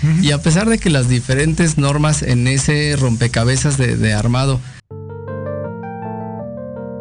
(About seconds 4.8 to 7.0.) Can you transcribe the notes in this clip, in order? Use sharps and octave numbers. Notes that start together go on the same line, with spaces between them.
G2 D3 A3 A4
A#4
G2 D3 A3 C5
D5
A2 F3 A3 A#4
G5
A2 F3 A3 A5
E5
F2 C3 G3 A#3 D5
C5
C3 G3 A#3 A#4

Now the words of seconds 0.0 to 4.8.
Y a pesar de que las diferentes normas en ese rompecabezas de, de armado